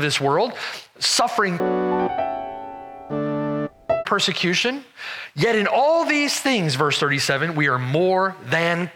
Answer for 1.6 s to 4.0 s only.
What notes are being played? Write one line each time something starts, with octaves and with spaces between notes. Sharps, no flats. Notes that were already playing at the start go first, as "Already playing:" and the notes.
Already playing: F#3 B3 D4 F#4 A4 C#5
A5
G5
F#5
E5 G5
D3 A3 D4
E5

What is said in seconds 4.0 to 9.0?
persecution. Yet in all these things, verse 37, we are more than